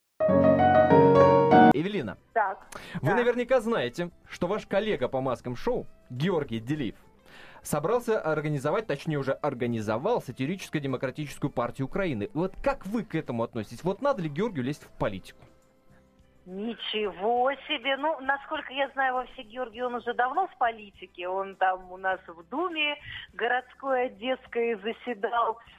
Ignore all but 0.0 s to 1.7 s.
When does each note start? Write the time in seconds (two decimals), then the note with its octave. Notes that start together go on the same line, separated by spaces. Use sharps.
0.20 D#5
0.28 F#2 C#3 A#3 C#4 C#5
0.44 D#5
0.59 F#5
0.75 D#5
0.90 C#3 F#3 C#4 A#4
1.15 C#5
1.20 A#4
1.51 D#3 F#3 A#3 D#4 F#5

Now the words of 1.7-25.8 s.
Эвелина, Так. вы да. наверняка знаете, что ваш коллега по маскам шоу, Георгий Делиев, собрался организовать, точнее уже организовал сатирическо-демократическую партию Украины. Вот как вы к этому относитесь? Вот надо ли Георгию лезть в политику? Ничего себе. Ну, насколько я знаю, во все Георгий, он уже давно в политике. Он там у нас в Думе городской Одесской заседал.